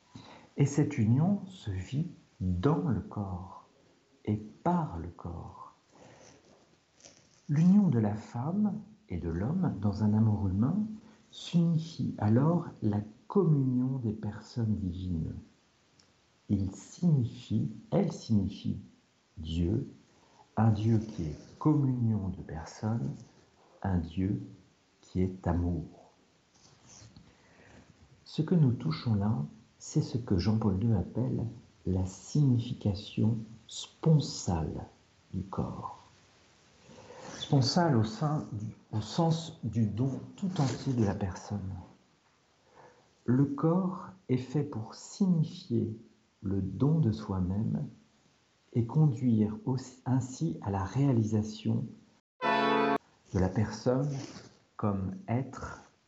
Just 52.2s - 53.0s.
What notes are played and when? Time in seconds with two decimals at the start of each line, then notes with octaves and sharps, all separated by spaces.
52.42 C#3 F3 A3 A4 B4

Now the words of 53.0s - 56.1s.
de la personne comme être